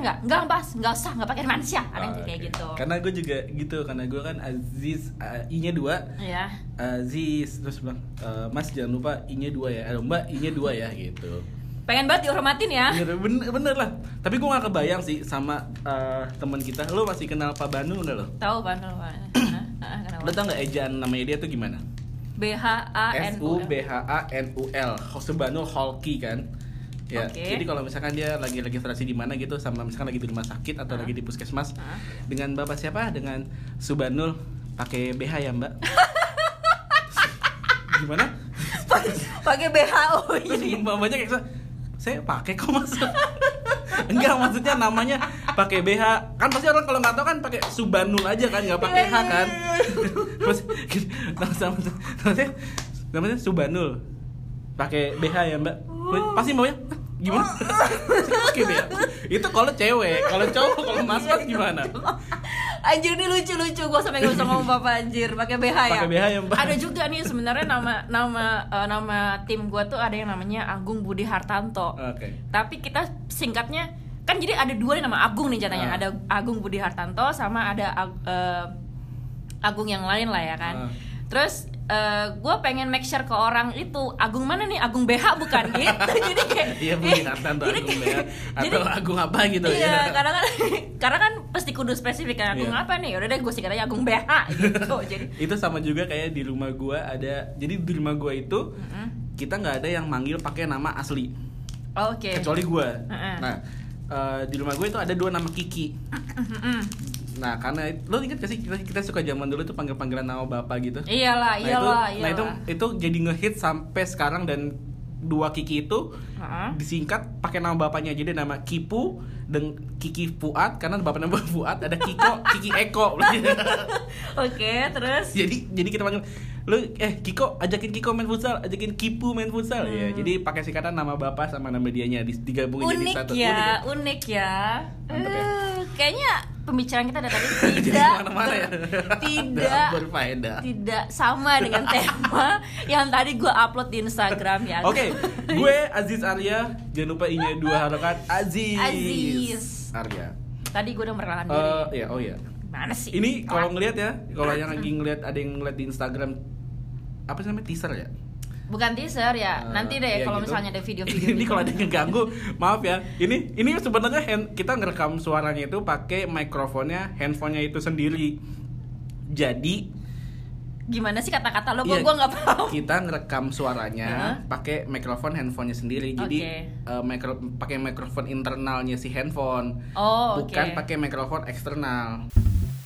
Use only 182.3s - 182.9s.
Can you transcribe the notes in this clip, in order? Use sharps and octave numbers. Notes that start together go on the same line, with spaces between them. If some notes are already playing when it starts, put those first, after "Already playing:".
A2
G2
F2
C3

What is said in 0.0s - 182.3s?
nggak? Nggak Mbak, nggak usah nggak pakai Hermansyah. Ada yang Oh, kayak oke. gitu. Karena gue juga gitu, karena gue kan Aziz uh, I-nya dua, Ya. Aziz terus bilang "Eh, Mas jangan lupa I-nya dua ya, eh, Mbak I-nya dua ya gitu. Pengen banget dihormatin ya. Bener, bener, bener lah. Tapi gue gak kebayang sih sama eh, teman kita. Lo masih kenal Pak Banu nggak lo? Tahu? Hah? Hah, kenapa? Lo tau nggak ejaan namanya dia tuh gimana? B H A N S U B H A N U L. Subhanul Holki kan. Ya, Oke. jadi kalau misalkan dia lagi registrasi di mana gitu sama misalkan lagi di rumah sakit atau Hah? lagi di puskesmas Hah? dengan Bapak siapa? Dengan Subhanul pakai BH ya, Mbak? Gimana? pakai BHO Terus jadi mamanya kayak saya pakai kok mas? Enggak maksudnya namanya pakai BH kan pasti orang kalau nggak tahu kan pakai Subanul aja kan nggak pakai Iya, H iya, kan? iya. terus sama namanya namanya Subanul pakai BH ya mbak. Pasti maunya "Hah, gimana? Pakai BH itu kalau cewek kalau cowok kalau mas mas gimana anjir ini lucu lucu gue sampai gak bisa ngomong bapak anjir. Pakai BH ya? Pakai BH ya, Mbak. ada juga nih sebenarnya nama nama eh, nama tim gue tuh ada yang namanya Agung Budi Hartanto. Oke. Tapi kita singkatnya kan jadi ada dua nih nama Agung nih jatanya Ah. ada Agung Budi Hartanto sama ada eh, Agung yang lain lah ya kan. Ah. terus gue pengen make sure ke orang itu Agung mana nih? Agung BH bukan? Gitu. Jadi kayak iya Budi Hartanto jadi Agung BH jadi- atau Agung apa gitu iya, ya. karena kan karena kan pasti kudu spesifik kan Agung Iya. apa nih? Udah deh gue singkat aja Agung BH gitu. Jadi itu sama juga kayak di rumah gua ada jadi di rumah gua itu Mm-mm. kita nggak ada yang manggil pakai nama asli. Oke. Kecuali gua. Heeh. nah eh, di rumah gue itu ada dua nama Kiki. Mm-mm. Nah karena lo inget gak sih kita, kita suka zaman dulu tuh panggil panggilan nama bapak gitu? Iyalah nah itu iyalah nah itu iyalah. itu jadi ngehit sampai sekarang dan dua Kiki itu Heeh. disingkat pakai nama bapaknya jadi nama Kipu dan Kiki Fuad karena bapak nama Fuad ada Kiko Kiki Eko. Oke terus? Jadi jadi kita panggil lu eh Kiko ajakin Kiko main futsal ajakin Kipu main futsal. Ya Hmm. jadi pakai singkatan nama bapak sama nama dianya di- digabungin jadi unik satu. ya Unik unik ya, Mantap ya. Eh, kayaknya pembicaraan kita dari tadi Jadi tidak ke mana-mana ya? tidak berfaedah. tidak sama dengan tema yang tadi gue upload di Instagram ya. Oke gue Aziz Arya jangan lupa inya dua harokat. Aziz. Aziz. Arya. Tadi gue udah diri Eh ya oh ya mana sih? Ini kalau ngelihat ya kalau yang lagi ngelihat ada yang ngeliat di Instagram apa sih namanya teaser ya? Bukan teaser ya Eh, nanti deh iya kalau gitu. misalnya ada video-video ini gitu. kalau ada yang ngeganggu maaf ya. Ini ini sebenarnya hand- kita ngerekam suaranya itu pakai mikrofonnya handphonenya itu sendiri. Jadi Gimana sih kata-kata lo? Gue Iya, gua nggak tahu. kita ngerekam suaranya Heeh. pakai mikrofon handphonenya sendiri. Jadi Oke. eh, mikro pakai mikrofon internalnya si handphone. Oh. Bukan pakai mikrofon eksternal.